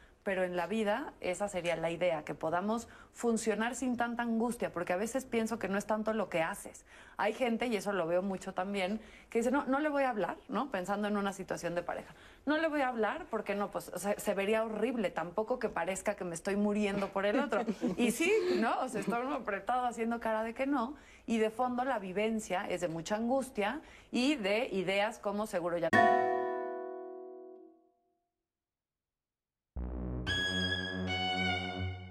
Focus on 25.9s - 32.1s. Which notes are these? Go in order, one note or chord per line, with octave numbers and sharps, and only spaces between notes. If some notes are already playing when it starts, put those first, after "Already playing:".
B3 E4 F#4 F5 A6 A#6
B1
F#2 G#6
F#5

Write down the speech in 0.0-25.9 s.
pero en la vida esa sería la idea, que podamos funcionar sin tanta angustia, porque a veces pienso que no es tanto lo que haces. Hay gente, y eso lo veo mucho también, que dice, no, no le voy a hablar, ¿no? Pensando en una situación de pareja. No le voy a hablar porque no, pues se, vería horrible, tampoco que parezca que me estoy muriendo por el otro. Y sí, ¿no? O sea, estoy apretado haciendo cara de que no, y de fondo la vivencia es de mucha angustia y de ideas como seguro ya